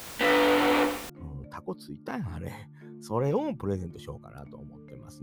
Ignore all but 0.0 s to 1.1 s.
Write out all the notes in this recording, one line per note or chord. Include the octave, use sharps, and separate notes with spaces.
D3 B3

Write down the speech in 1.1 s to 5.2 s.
タコついたやん、あれ。それをプレゼントしようかなと思ってます。